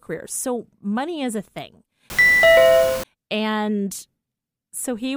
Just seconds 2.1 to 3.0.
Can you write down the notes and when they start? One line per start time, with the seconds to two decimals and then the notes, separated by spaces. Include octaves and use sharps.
2.19 B6
2.43 E5
2.57 C5